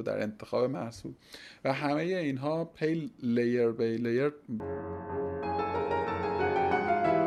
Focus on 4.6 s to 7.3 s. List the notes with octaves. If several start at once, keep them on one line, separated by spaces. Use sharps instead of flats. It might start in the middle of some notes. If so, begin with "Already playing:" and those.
Already playing: F#1 F2 C#3
F#1
F2 C#3
F#1 G#4 G#5
A4 A5
F2 C#3 A#4 A#5
A#4 A#5
F#1 A4 A5
G#4 G#5
F2 C#3 F#4 F#5
G4 G5
G#2 F#4 F#5
F4 F5
E3 G3 E4 E5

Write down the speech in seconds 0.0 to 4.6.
در انتخاب محصول. و همه اینها layer by layer